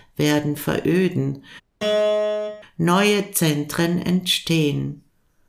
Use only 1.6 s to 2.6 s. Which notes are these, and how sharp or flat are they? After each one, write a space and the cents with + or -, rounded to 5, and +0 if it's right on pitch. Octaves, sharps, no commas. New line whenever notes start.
G#3 +30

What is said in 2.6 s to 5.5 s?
Neue Zentren entstehen.